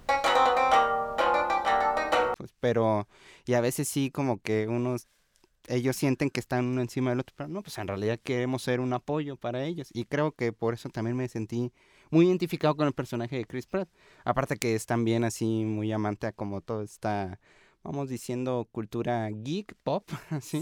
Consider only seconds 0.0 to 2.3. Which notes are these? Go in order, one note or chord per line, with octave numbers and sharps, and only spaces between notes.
C#4
C#3 F#3 B3 C#4
C4
B3
C4
D#3 G3 A#3
C#3 F3 G#3 B3 C#4
D4
G4
D3 G3 A#3
A4
D#4
B2 F#3 A#3 D#4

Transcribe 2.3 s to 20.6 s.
pues. Pero y a veces sí como que unos ellos sienten que están uno encima del otro, pero no, pues en realidad queremos ser un apoyo para ellos y creo que por eso también me sentí muy identificado con el personaje de Chris Pratt. Aparte que es también así muy amante a como toda esta, vamos diciendo, cultura geek, pop, así.